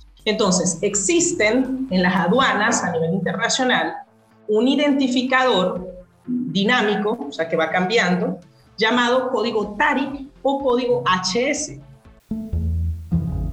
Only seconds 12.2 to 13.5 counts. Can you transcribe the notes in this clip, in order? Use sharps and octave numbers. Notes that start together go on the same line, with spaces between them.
A3
E2
C2 F2 E3 F3
G#1 E2 C#3